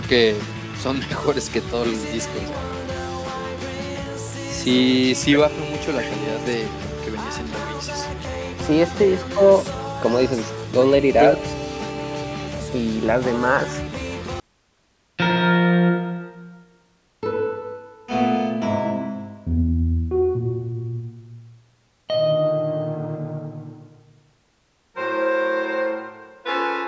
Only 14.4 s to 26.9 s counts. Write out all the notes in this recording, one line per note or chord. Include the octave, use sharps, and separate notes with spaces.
F3 A#4
A4 B4
A#2 A3 B3
G#2 C3 E4
E2
F#4
A#2
A#2 D3 D#3 D#5
A2 F#3 A#4 C5
C#4 F4 G#4 A4 B4 C5